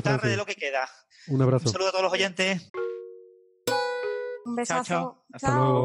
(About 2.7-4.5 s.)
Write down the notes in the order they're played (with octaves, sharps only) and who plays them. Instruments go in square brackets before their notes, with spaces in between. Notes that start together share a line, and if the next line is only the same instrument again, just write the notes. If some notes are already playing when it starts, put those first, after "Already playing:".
[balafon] F#4 A#4
[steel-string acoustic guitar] B4 [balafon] C5 G#5
[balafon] G#4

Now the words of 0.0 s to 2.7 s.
Tarde de lo que queda. Un abrazo. Un saludo a todos los oyentes.